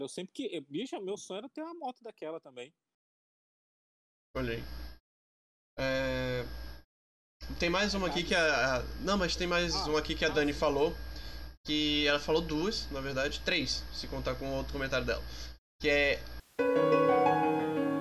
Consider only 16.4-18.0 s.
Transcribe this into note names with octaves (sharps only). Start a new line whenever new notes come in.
C#4 B4
D#3 C#5
C#4 B4
D#3 F#5
D#3 G#5
D#3
D#3
C#4